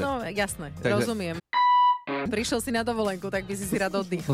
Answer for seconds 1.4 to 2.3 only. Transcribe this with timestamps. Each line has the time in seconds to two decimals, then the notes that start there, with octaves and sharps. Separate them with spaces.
1.54 B5
2.08 C#3